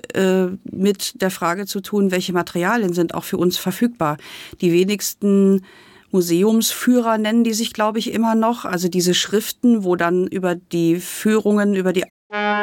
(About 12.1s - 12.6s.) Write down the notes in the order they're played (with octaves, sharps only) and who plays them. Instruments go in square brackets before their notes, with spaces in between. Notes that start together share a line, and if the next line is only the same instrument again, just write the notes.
[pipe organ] G#3